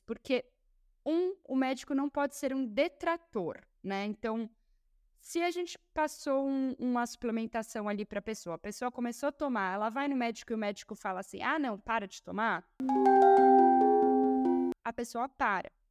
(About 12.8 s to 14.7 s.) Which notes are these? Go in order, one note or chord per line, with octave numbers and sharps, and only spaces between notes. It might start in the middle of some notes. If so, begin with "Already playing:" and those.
Already playing: C4
G#5
G4
G5
G4
F5
C4 G5
F4
G#4
C4
C4
F4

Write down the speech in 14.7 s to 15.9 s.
a pessoa para,